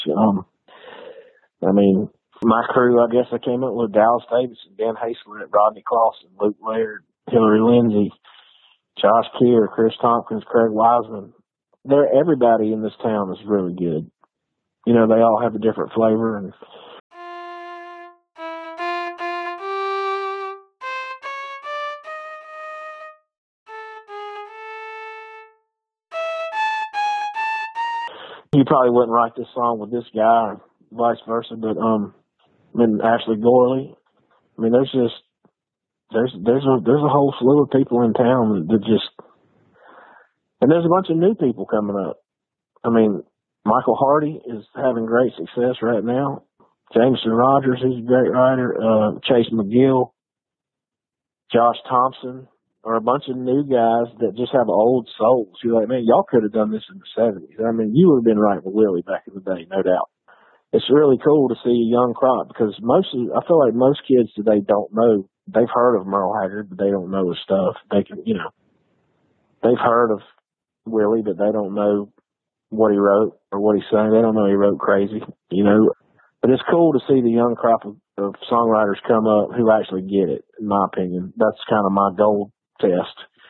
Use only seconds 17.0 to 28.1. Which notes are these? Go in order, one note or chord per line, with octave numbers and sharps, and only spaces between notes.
F4
E4
F4
F4
G4
C5
C#5
D5
D#5
D#5
A4
G#4
A4
E5
A5
G#5
A5
A#5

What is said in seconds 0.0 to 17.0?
Um, I mean, my crew, I guess I came up with Dallas Davidson, Ben Hayslip, Rodney Clawson, Luke Laird, Hillary Lindsey, Josh Kear, Chris Tompkins, Craig Wiseman. They're everybody in this town is really good. You know, they all have a different flavor and